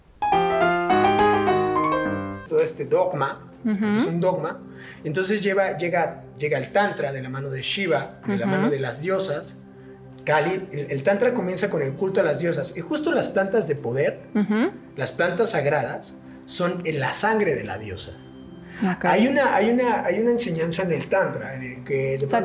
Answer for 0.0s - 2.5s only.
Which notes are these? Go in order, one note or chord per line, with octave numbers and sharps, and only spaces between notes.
G#5
F3 G4 G5
E5
F3 F4 F5
G#2 F#4 F#5
G4 G5
G#2 G#4 G#5
G4 G5
D#3 F#4 F#5
D#3 C6
C#6
C5 C6
G2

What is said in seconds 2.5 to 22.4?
todo este dogma, es un dogma. Entonces lleva, llega, llega el tantra de la mano de Shiva, de la mano de las diosas. Kali, el, tantra comienza con el culto a las diosas y justo las plantas de poder, las plantas sagradas, son en la sangre de la diosa. Ok. Hay una, hay, una, hay una enseñanza en el Tantra en el que O sea,